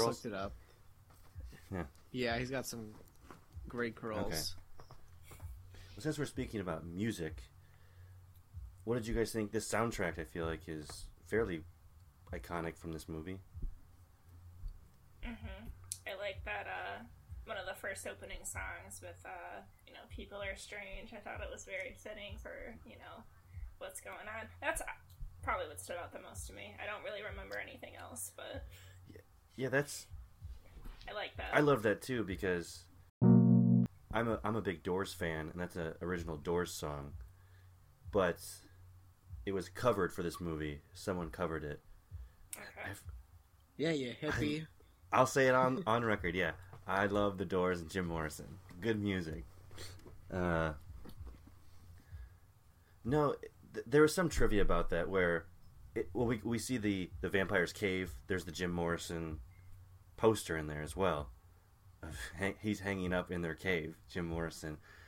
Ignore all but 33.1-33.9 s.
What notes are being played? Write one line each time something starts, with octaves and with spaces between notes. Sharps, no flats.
B2 F#3 A#3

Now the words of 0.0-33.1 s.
just looked it up. Yeah. Yeah, he's got some great curls. Well, since we're speaking about music, what did you guys think? This soundtrack, I feel like, is fairly iconic from this movie. Mhm. I like that uh one of the first opening songs with uh you know people are strange. I thought it was very fitting for you know what's going on. That's probably what stood out the most to me. I don't really remember anything else, but Yeah, yeah that's I like that. I love that too because